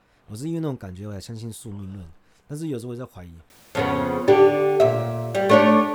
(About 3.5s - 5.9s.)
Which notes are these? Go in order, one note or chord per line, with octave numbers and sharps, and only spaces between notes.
F2 C#3 B3
D3 D4 G4
A#2 E5
G3
A3 D4 C#5